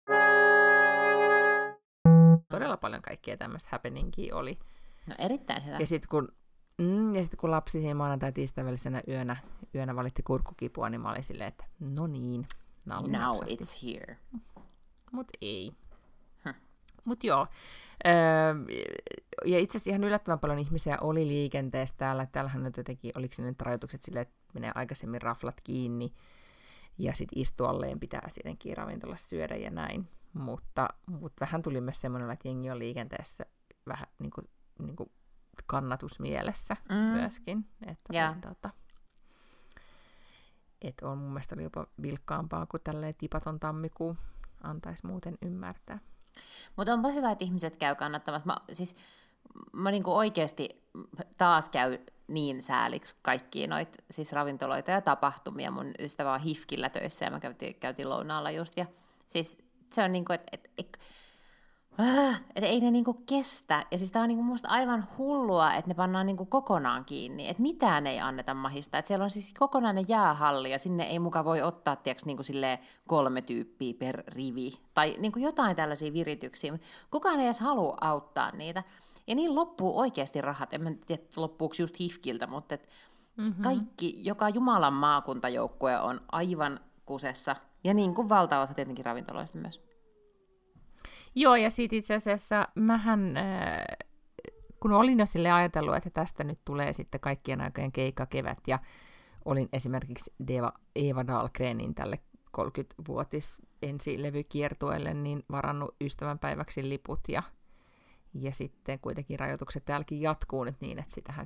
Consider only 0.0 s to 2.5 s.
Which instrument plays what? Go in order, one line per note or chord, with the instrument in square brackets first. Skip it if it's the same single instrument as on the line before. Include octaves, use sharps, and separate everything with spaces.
[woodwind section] C#3 G3 G#4
[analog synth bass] E3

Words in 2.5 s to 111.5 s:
todella paljon kaikkea tämmöistä happeningia oli. No erittäin hyvä. Ja sitten kun, mm, ja sit kun lapsi siinä maanantai tiistai välisenä yönä, yönä valitti kurkkukipua, niin mä olin silleen, että no niin, Now napsahti. it's here. Mut ei. Hm. Mut joo. Öö, ja itse asiassa ihan yllättävän paljon ihmisiä oli liikenteessä täällä. Täällähän nyt jotenkin, oliko nyt rajoitukset silleen, että menee aikaisemmin raflat kiinni ja sitten istualleen pitää tietenkin ravintolassa syödä ja näin. Mutta, mutta vähän tuli myös semmoinen, että jengi on liikenteessä vähän niin kuin, niin kuin kannatusmielessä Mm. myöskin. Että, Joo. niin, tota, että on mun mielestä oli jopa vilkkaampaa kuin tälleen tipaton tammikuu antaisi muuten ymmärtää. Mutta onpa hyvä, että ihmiset käy kannattamassa. Mä, siis, mä niinku oikeasti taas käy niin sääliksi kaikkia noita siis ravintoloita ja tapahtumia. Mun ystävä on Hifkillä töissä ja mä käytiin, käytiin lounaalla just. Ja siis se on niin kuin, että et, et, äh, et ei ne niinku kestä. Ja siis tää on niinku musta aivan hullua, että ne pannaan niinku kokonaan kiinni. Että mitään ei anneta mahista. Että siellä on siis kokonainen jäähalli ja sinne ei muka voi ottaa tiiäks, niinku kolme tyyppiä per rivi. Tai niinku jotain tällaisia virityksiä. Kukaan ei edes halua auttaa niitä. Ja niin loppuu oikeasti rahat. En mä tiedä, loppuuko just hifkiltä, mutta et mm-hmm. kaikki, joka Jumalan maakuntajoukkue on aivan kusessa. Ja niin kuin valtaosa tietenkin ravintoloista myös. Joo, ja siitä itse asiassa mähän, äh, kun olin jo sille ajatellut, että tästä nyt tulee sitten kaikkien aikojen kevät, ja olin esimerkiksi Deva, Eva Dahlgrenin tälle 30-vuotis ensilevykiertueelle, niin varannut ystävänpäiväksi liput, ja, ja sitten kuitenkin rajoitukset täälläkin jatkuu nyt niin, että sitähän